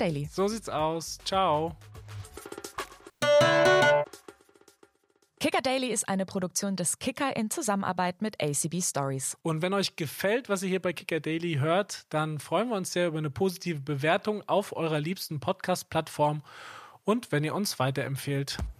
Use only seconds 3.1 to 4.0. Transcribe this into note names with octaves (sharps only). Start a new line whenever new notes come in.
D4
D3 A3 E4
F#4
D4